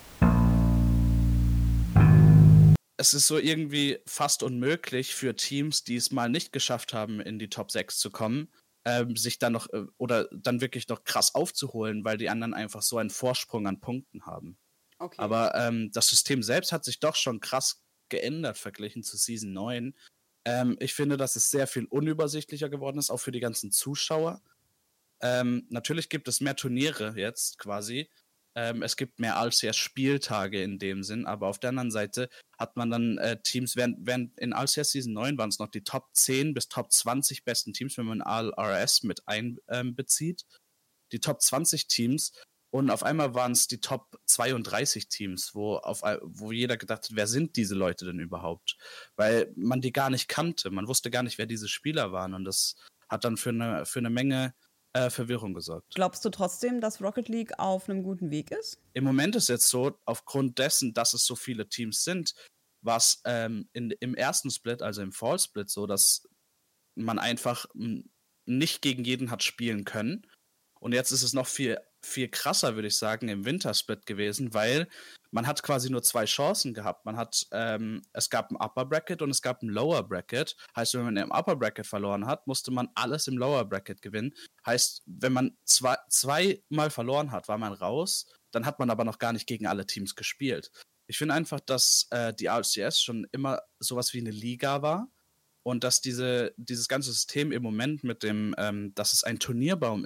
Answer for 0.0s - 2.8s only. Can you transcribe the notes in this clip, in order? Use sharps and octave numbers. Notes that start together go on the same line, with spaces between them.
A#1
G#1 F2 B2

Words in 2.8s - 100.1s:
ist so irgendwie fast unmöglich für Teams, die es mal nicht geschafft haben, in die Top 6 zu kommen, ähm, sich dann noch äh, oder dann wirklich noch krass aufzuholen, weil die anderen einfach so einen Vorsprung an Punkten haben. Okay. Aber ähm, das System selbst hat sich doch schon krass geändert verglichen zu Season 9. Ähm, ich finde, dass es sehr viel unübersichtlicher geworden ist, auch für die ganzen Zuschauer. Ähm, natürlich gibt es mehr Turniere jetzt quasi. Ähm, es gibt mehr als ja Spieltage in dem Sinn, aber auf der anderen Seite hat man dann äh, Teams, während, während in Alcia Season 9 waren es noch die Top 10 bis Top 20 besten Teams, wenn man ALRS mit einbezieht. die Top 20 Teams Und auf einmal waren es die Top 32 Teams, wo, auf, wo jeder gedacht hat, wer sind diese Leute denn überhaupt? Weil man die gar nicht kannte. Man wusste gar nicht, wer diese Spieler waren. Und das hat dann für eine, für eine Menge äh, Verwirrung gesorgt. Glaubst du trotzdem, dass Rocket League auf einem guten Weg ist? Im Moment ist jetzt so, aufgrund dessen, dass es so viele Teams sind, war es ähm, im ersten Split, also im Fall Split, so, dass man einfach nicht gegen jeden hat spielen können. Und jetzt ist es noch viel viel krasser, würde ich sagen, im Wintersplit gewesen, weil man hat quasi nur zwei Chancen gehabt. Man hat, ähm, es gab ein Upper Bracket und es gab ein Lower Bracket. Heißt, wenn man im Upper Bracket verloren hat, musste man alles im Lower Bracket gewinnen. Heißt, wenn man zwei, zweimal verloren hat, war man raus. Dann hat man aber noch gar nicht gegen alle Teams gespielt. Ich finde einfach, dass äh, die RCS schon immer sowas wie eine Liga war und dass diese, dieses ganze System im Moment mit dem, ähm, dass es ein Turnierbaum